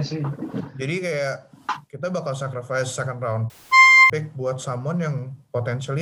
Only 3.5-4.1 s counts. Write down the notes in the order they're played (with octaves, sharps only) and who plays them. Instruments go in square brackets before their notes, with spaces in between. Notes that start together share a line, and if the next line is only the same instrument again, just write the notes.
[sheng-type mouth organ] C6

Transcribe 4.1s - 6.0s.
pick buat someone yang potentially